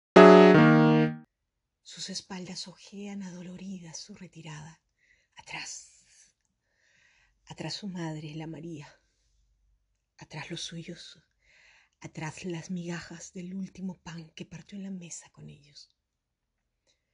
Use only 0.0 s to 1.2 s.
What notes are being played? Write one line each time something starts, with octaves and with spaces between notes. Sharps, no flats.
F#3 D4 G#4 E5
D#3 A#3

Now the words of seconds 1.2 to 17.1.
Sus espaldas ojean adoloridas su retirada. Atrás, Atrás su madre, la María. Atrás los suyos. Atrás las migajas del último pan que partió en la mesa con ellos.